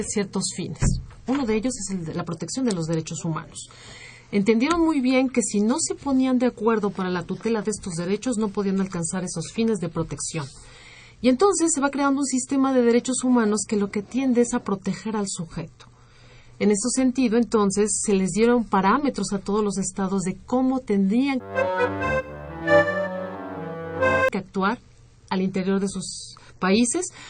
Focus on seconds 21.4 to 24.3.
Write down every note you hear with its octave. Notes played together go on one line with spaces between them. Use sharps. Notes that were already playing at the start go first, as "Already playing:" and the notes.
Already playing: G2
F#3 C5
G2 B4
D2 C5
D2
E3
G2 D5
F#3
G2
F#2
E3
F#2
D2 C5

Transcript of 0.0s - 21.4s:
ciertos fines. Uno de ellos es el de la protección de los derechos humanos. Entendieron muy bien que si no se ponían de acuerdo para la tutela de estos derechos no podían alcanzar esos fines de protección. Y entonces se va creando un sistema de derechos humanos que lo que tiende es a proteger al sujeto. En ese sentido, entonces, se les dieron parámetros a todos los estados de cómo tendrían